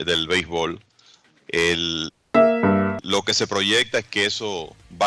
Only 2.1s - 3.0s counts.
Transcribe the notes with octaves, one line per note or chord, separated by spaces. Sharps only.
A#3 E5
G2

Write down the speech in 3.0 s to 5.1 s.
lo que se proyecta es que eso va